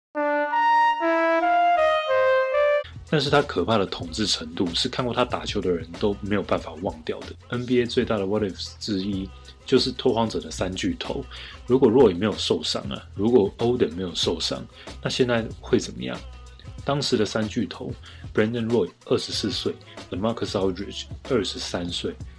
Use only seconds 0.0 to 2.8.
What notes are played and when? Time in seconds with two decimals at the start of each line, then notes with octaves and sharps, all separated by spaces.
0.16 D4
0.52 A#5
1.02 E4
1.42 F5
1.77 D#5
2.09 C5
2.53 D5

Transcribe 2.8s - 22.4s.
但是他可怕的统治程度是看过他打球的人都没有办法忘掉的。NBA 最大的 What Ifs 之一 就是拓荒者的三巨头。如果 Roy 没有受伤啊，如果 Oden 没有受伤，那现在会怎么样？当时的三巨头，Brandon Roy 二十四岁，LaMarcus Aldridge 二十三岁